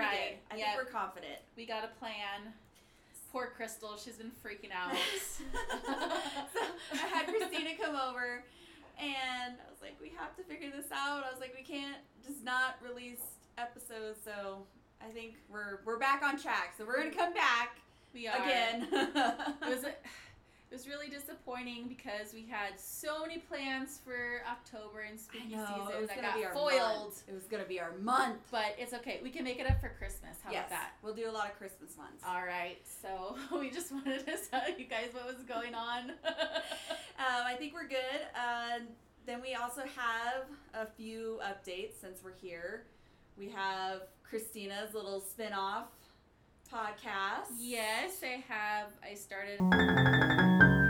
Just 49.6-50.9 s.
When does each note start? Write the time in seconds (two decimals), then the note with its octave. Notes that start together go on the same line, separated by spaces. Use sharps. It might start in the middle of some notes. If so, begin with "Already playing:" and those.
Already playing: F#3
49.72 F2 G#6
49.79 A6
49.88 G#6
49.93 C3 A6
50.06 G#6
50.13 D#3 A6
50.21 G#6
50.30 A6
50.38 F#3 G#6
50.60 C#2 G6